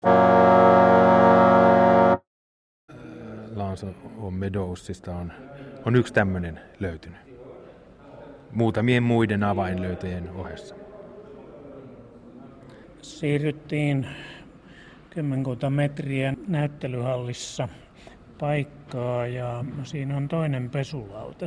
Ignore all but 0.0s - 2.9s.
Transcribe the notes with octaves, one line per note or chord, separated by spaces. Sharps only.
F#2 A#2 F#3 A#3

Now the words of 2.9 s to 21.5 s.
Lance of Meadowsista on, on yksi tämmöinen löytynyt. Muutamien muiden avainlöytöjen ohessa. Siirryttiin kymmenkunta metriä näyttelyhallissa paikkaa ja siinä on toinen pesulauta.